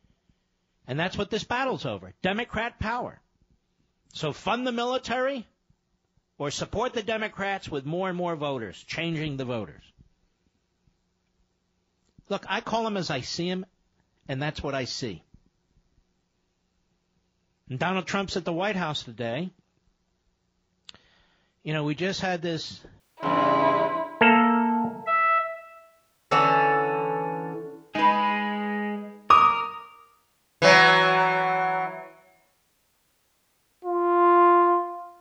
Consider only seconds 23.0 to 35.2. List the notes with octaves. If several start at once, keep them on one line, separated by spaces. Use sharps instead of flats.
E2 G2 C#3 E4 C6
A#3 A4 E5 F5 A#5
E5
D3 E3 C#4 A4
G#3 D#4 G#4 B4
A#4 D6 D#6
E3 F#3
F4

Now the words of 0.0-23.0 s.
And that's what this battle's over. Democrat power. So fund the military or support the Democrats with more and more voters, changing the voters. Look, I call them as I see them, and that's what I see. And Donald Trump's at the White House today, you know, we just had this